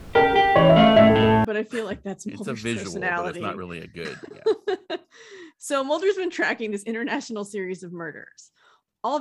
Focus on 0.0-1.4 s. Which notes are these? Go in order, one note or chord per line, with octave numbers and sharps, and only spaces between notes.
G4 A#4
G4
E3 C#5
E5
A3 F5
E5
A2 E5
A4
A2
A4